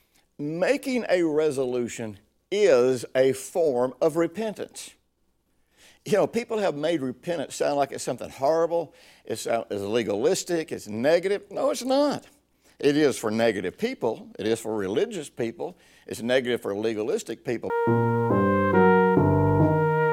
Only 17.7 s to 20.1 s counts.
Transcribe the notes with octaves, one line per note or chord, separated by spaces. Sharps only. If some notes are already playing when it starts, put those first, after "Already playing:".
Already playing: A#4
A#2
G2 C5
F#3 A#4
G1 A#4
D#3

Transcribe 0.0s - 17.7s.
making a resolution is a form of repentance you know, people have made repentance sound like it's something horrible, it's, uh, it's legalistic, it's negative. No, it's not. It is for negative people, it is for religious people, it's negative for legalistic people.